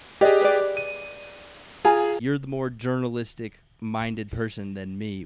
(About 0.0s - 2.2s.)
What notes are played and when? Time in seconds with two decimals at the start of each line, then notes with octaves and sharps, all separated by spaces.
0.21 G4 G#4 B4 D5 D#5
0.42 B4 D5
0.77 D#7
1.85 F4 G#4 G#5 A#5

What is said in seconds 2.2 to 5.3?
You're the more journalistic minded person than me.